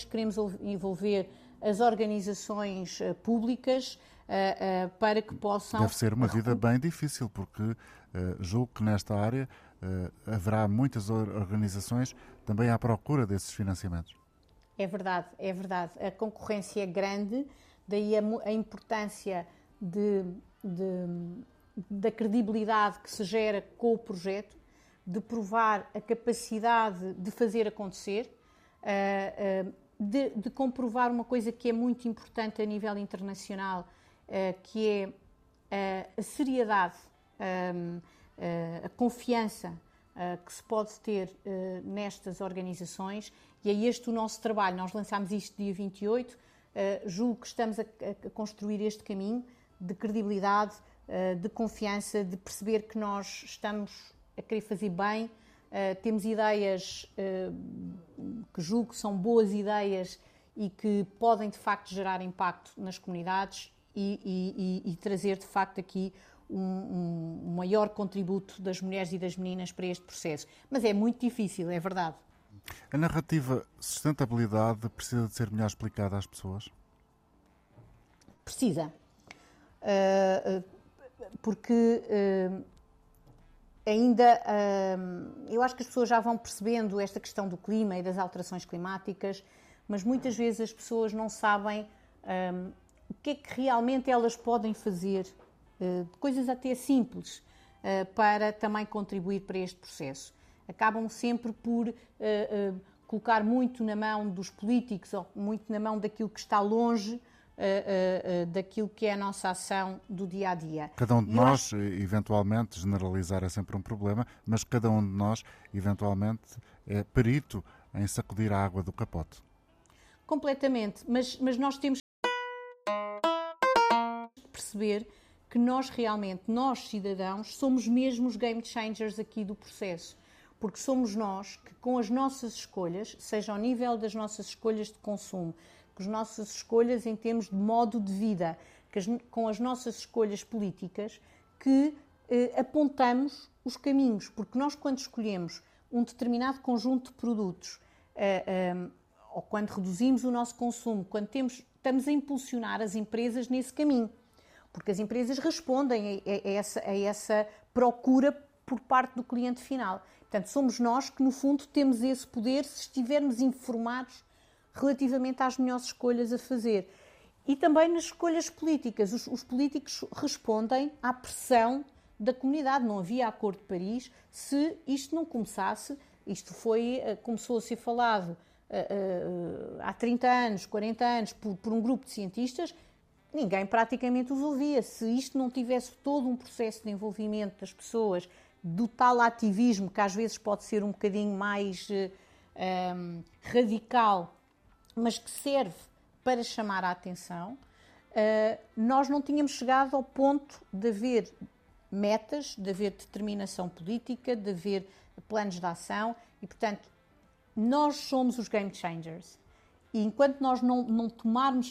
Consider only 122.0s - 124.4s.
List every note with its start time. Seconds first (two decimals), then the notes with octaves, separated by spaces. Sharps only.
122.24 B4
122.87 G#3
123.24 E4
123.62 C5
123.76 A#4
123.90 A#3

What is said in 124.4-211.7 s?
que perceber que nós realmente, nós cidadãos, somos mesmo os game changers aqui do processo. Porque somos nós que, com as nossas escolhas, seja ao nível das nossas escolhas de consumo, com as nossas escolhas em termos de modo de vida, com as nossas escolhas políticas que eh, apontamos os caminhos, porque nós, quando escolhemos um determinado conjunto de produtos, eh, eh, ou quando reduzimos o nosso consumo, quando temos, estamos a impulsionar as empresas nesse caminho, porque as empresas respondem a, a, essa, a essa procura por parte do cliente final. Portanto, somos nós que, no fundo, temos esse poder se estivermos informados relativamente às melhores escolhas a fazer. E também nas escolhas políticas. Os, os, políticos respondem à pressão da comunidade. Não havia Acordo de Paris se isto não começasse. Isto foi, eh, começou a ser falado uh, uh, há 30 anos, 40 anos, por, por um grupo de cientistas. Ninguém praticamente os ouvia. Se isto não tivesse todo um processo de envolvimento das pessoas, do tal ativismo que às vezes pode ser um bocadinho mais um, radical, mas que serve para chamar a atenção, uh, nós não tínhamos chegado ao ponto de haver metas, de haver determinação política, de haver planos de ação e, portanto, nós somos os game changers. E enquanto nós não, não tomarmos